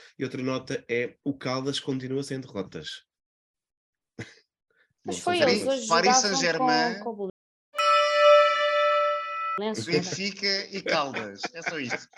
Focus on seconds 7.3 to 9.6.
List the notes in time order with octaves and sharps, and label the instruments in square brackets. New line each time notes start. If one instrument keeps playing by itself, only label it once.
[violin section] D5 [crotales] E6 B6 D#7